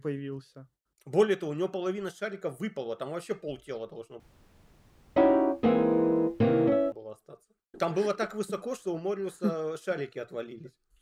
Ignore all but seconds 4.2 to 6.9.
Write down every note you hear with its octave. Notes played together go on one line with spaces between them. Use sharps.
C#4 D#4 E4 F#4 G4
E3 G#3 A#3 C4 D#4 G#4
C3 D#3 E3 A#3 C4
C#4 E5